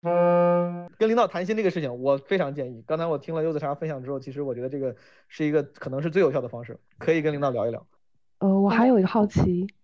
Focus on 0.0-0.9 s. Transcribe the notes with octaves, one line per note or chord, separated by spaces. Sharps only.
F3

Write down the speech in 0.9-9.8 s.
跟领导谈心这个事情，我非常建议。刚才我听了柚子茶分享之后，其实我觉得这个是一个可能是最有效的方式，可以跟领导聊一聊。呃，我还有一个好奇。